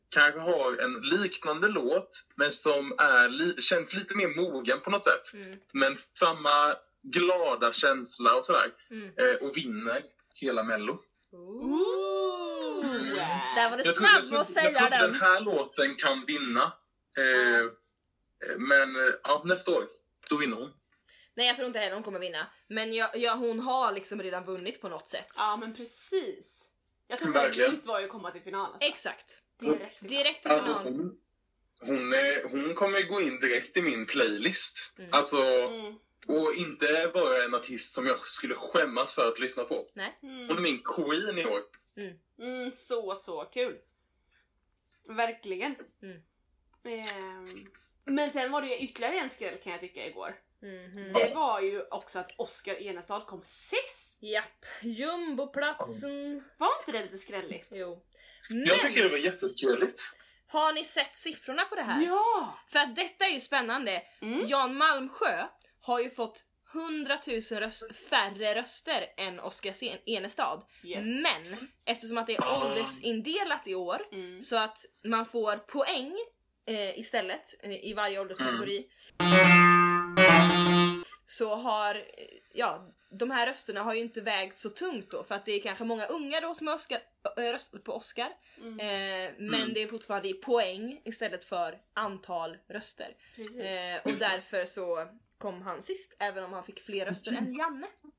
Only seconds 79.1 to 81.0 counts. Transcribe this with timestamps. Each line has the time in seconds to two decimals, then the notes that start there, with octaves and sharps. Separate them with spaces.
79.20 F3
79.31 F#3
79.43 F3
80.17 F#3
80.28 E3
80.33 F3
80.49 F3
80.66 F3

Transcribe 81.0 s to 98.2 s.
så har, eh, ja, de här rösterna har ju inte vägt så tungt då för att det är kanske många unga då som har Oscar, äh, röstat på Oscar. Mm. Eh, men Mm. det är fortfarande i poäng istället för antal röster. Eh, och därför så kom han sist även om han fick fler röster än Janne.